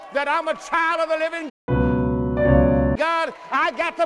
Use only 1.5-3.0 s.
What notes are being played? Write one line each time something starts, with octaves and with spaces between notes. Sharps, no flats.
C#2 B2 F#3 C#4 F4 B4
D5
C#2 B2 F#3 C#4 F4 C#5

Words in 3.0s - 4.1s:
God. I got the